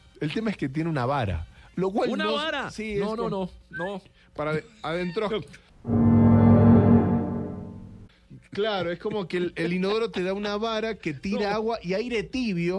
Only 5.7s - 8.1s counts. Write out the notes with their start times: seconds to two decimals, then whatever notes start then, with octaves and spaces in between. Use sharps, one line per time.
5.86 F#1 B1 G#2 D3